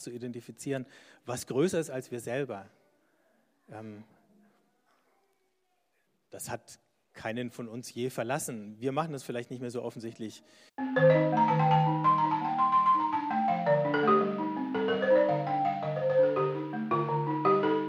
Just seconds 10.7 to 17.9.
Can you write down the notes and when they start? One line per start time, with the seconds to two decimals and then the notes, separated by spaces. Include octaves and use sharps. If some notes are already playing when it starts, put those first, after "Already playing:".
10.78 C4
10.96 D#3 C5
11.10 D#4 D#5
11.32 A3 A#5
11.48 D#3 A5
11.59 G5
11.69 D#3 A5
11.87 D#4
12.04 G3 C6
12.18 D#4 A#5
12.31 A5
12.41 A#3 G5
12.58 G3 C6
12.72 G3 C6
12.86 C6
12.94 D#4
13.00 A#5
13.13 D4 A5
13.30 A3 G5
13.48 F3 F5
13.66 D3 D5
13.85 D4
13.94 A4
14.03 A3 G4
14.21 G3
14.38 D#4
14.57 C4
14.75 G3 A4
14.88 G3 A#4
15.02 C5
15.10 D#4 D5
15.29 D3 F5
15.47 D4 G5
15.65 G3 F5
15.83 D3 D#5
15.96 C5
16.01 D3
16.10 C5
16.19 D4 A4
16.36 D3 G4
16.55 D#4
16.73 A3
16.91 D3 F4
17.09 D3
17.27 D#4
17.45 G3 G4
17.63 D#4 A4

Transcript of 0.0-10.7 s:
zu identifizieren, was größer ist als wir selber, ähm, das hat keinen von uns je verlassen. Wir machen das vielleicht nicht mehr so offensichtlich